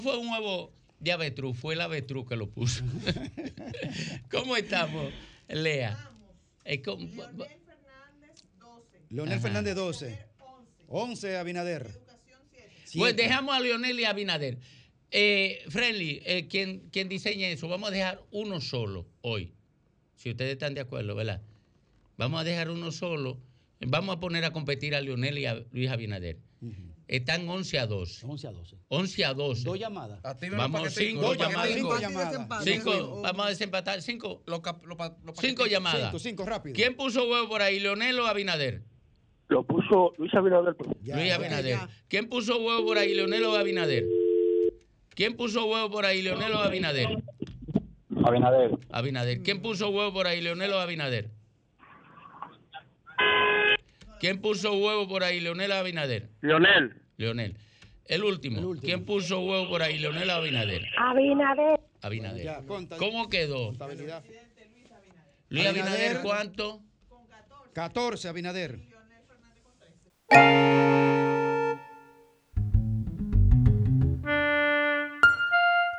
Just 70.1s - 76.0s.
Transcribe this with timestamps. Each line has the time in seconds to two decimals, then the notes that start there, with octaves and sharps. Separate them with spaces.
70.31 C#3 A#4 D#5 F5 G#5 A5 A#6 D#7
72.56 G#2
72.74 A2
73.07 E3
73.19 G#3
73.32 G1
73.51 B2
73.66 G#2
73.85 C3
74.01 E2
74.26 D4
75.23 F6
75.52 F5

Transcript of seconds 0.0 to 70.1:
fue un huevo de avestruz, fue el avestruz que lo puso. ¿Cómo estamos, Lea? Eh, ¿cómo- Leonel Ajá. Fernández 12. 11 Abinader. Pues dejamos a Leonel y a Abinader. Eh, Friendly, eh, quien, quien diseña eso, vamos a dejar uno solo hoy. Si ustedes están de acuerdo, ¿verdad? Vamos a dejar uno solo. Vamos a poner a competir a Leonel y a Luis Abinader. Están 11 a 12. 11 a 12. 11 a 12. Dos llamadas. Vamos, cinco Dos llamadas. Cinco Cinco, llamadas. Cinco, vamos a desempatar. Cinco, cinco Cinco, llamadas. cinco, rápido. ¿Quién puso huevo por ahí, Leonel o Abinader? Lo puso Luis Abinader. Luis Abinader. ¿Quién puso huevo por ahí, Leonel o Abinader? ¿Quién puso huevo por ahí, Leonel o Abinader? Abinader. Abinader. ¿Quién puso huevo por ahí, Leonel o Abinader? ¿Quién puso huevo por ahí, Leonel Abinader? Leonel. Leonel. El último. ¿Quién puso huevo por ahí? Leonel Abinader. Abinader. Abinader. ¿Cómo quedó? Luis Abinader, ¿cuánto? 14, Abinader.